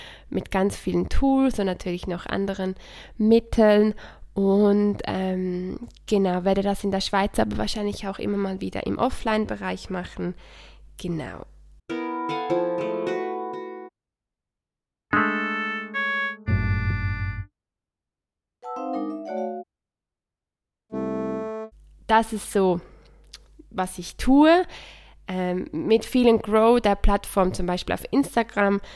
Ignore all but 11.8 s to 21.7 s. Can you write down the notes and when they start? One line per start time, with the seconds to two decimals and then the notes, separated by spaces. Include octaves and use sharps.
11.89 B3 E4 A#4
12.29 A4 F5 F#5 G#5
12.50 F3 E4
12.78 G#3 A3
13.07 F#4 B4
13.53 F#4
15.13 G#3 A3 D4 A4
15.95 C#5
16.48 G1 F#2 A2 D4
18.62 B4 F#5 A5 E6
18.76 C4 D#4 C5 F5 F#5
18.93 G#3 D4 D#4 A#4
19.10 E5
19.25 A3 F#4 C#5 D5 F#5
19.37 F#4 F5
20.92 C2 A3